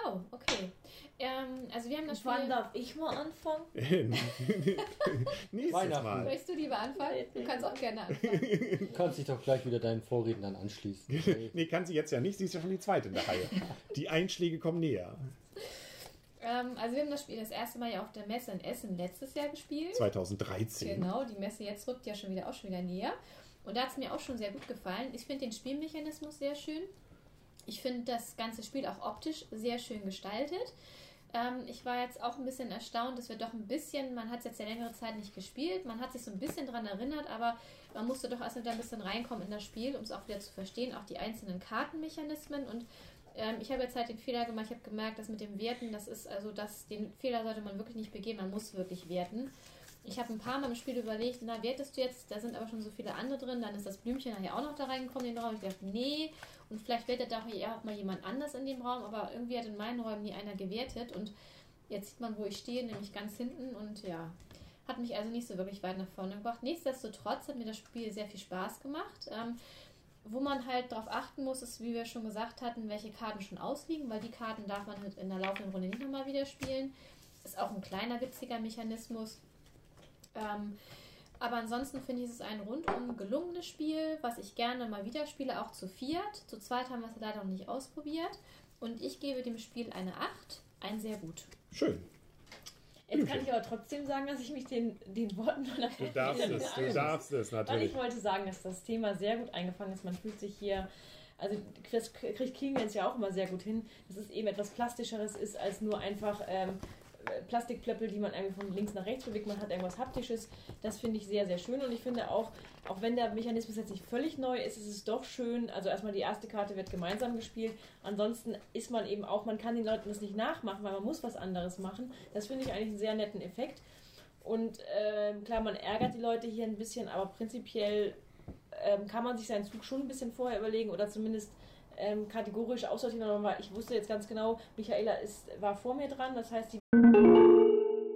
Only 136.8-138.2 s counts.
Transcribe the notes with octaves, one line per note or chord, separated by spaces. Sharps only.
A#3
A#3
G#4
F4
A4